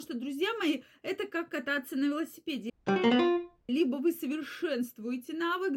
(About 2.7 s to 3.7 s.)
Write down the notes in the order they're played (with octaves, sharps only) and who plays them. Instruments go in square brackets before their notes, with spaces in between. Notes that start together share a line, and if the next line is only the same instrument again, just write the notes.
[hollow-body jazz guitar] G3
F#4
A#3
B3
F4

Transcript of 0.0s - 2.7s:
что, друзья мои, это как кататься на велосипеде.